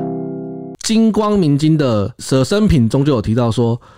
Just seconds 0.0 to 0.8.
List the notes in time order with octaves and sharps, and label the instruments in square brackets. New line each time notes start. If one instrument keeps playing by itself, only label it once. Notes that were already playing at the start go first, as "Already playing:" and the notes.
Already playing: [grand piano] C3 E3 G3 F5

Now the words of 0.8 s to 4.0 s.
金光明经的舍身品中就有提到说。